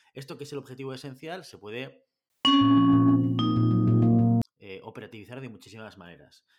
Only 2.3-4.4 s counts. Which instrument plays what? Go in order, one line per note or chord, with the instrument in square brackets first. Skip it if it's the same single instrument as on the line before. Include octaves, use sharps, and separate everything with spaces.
[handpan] C4 [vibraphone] C#4
[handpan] A#2
F3
A#2
C4
A#2
[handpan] A#3 [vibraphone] D#4
[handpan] A#2
F#3
A#2
A#3
A#2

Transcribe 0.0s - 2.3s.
Esto que es el objetivo esencial se puede